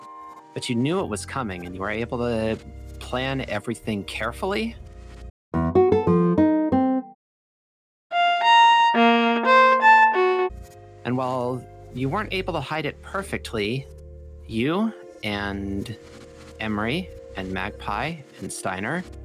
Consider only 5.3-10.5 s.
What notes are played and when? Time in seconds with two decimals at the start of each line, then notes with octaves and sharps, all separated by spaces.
5.54 E2
5.75 F#4
5.92 A4
6.07 F3
6.38 D#4
6.72 C4
8.13 F5
8.44 A#5
8.95 A#3
9.46 C5
9.82 A5
10.14 F#4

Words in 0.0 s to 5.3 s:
But you knew it was coming and you were able to plan everything carefully.